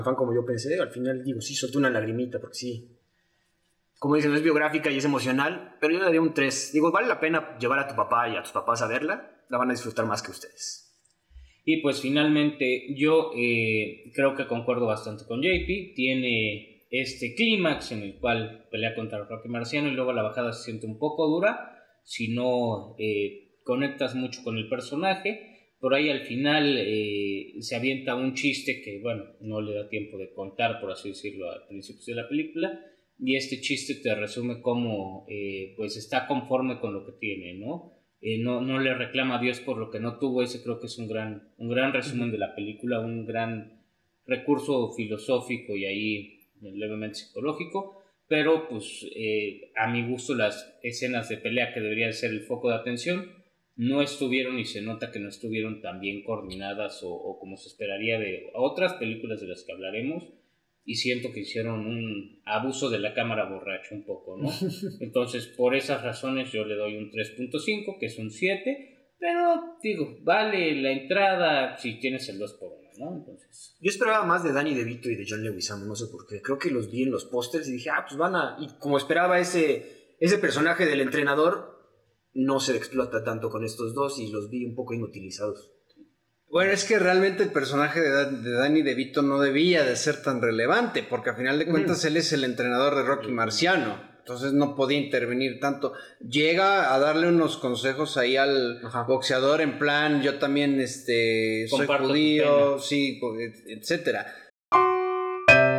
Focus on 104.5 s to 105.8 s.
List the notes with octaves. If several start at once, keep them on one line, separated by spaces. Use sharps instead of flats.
F#4 C6 D6
C3 D5 E5 G6 D#7